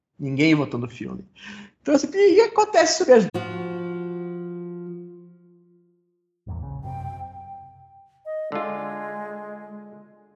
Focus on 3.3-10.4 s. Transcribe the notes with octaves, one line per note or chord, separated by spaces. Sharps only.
F3 F#4
G1 E2 A#2
A#1 C#3
F#2 C3 G5
D#5
D3 G#3 F4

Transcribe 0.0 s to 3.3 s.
Ninguém votou no filme. Então, assim, e acontece isso mesmo.